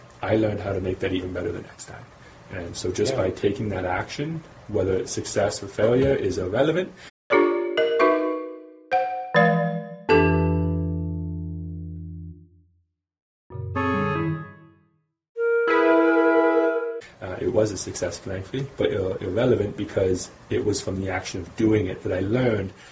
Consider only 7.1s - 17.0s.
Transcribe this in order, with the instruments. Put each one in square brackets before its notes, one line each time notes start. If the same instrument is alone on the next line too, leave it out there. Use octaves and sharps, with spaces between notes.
[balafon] D4 F4 G4 A4 C#5 D5
A#4 D#5
D#4 F#4 B4 E5 C#6
C5 F#5
E3 F3 G#3 D5 F5
[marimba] F2 E3 D4 [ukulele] G4 A4 B4
[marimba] F#2 A#2 C#3
[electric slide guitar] C4 [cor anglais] G#4 [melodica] A4 C#5
[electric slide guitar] D3 G3
[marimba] G#2 D#3 [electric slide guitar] E4
[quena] A#4
[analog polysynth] E4 G#4 B4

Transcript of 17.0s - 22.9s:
Uh, it was a success, thankfully, but ir- irrelevant because it was from the action of doing it that I learned